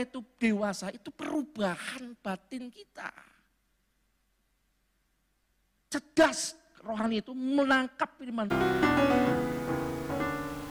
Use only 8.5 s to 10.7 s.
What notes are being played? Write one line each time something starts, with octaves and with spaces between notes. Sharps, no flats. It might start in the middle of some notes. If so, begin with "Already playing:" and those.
Already playing: C2 C3 E3 F4
F#4
E2 B2 D4
C#4
B3
C#2 C#3 E3
D#2 C#3 E3
D#2 D3 C#4
D4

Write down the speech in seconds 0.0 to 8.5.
itu dewasa itu perubahan batin kita. Cerdas rohani itu menangkap firman